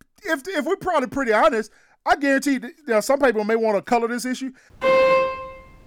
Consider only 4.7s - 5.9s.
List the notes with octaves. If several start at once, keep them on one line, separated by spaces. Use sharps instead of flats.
C5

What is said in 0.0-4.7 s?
if if we're probably pretty honest, I guarantee. That, you know, some people may want to color this issue.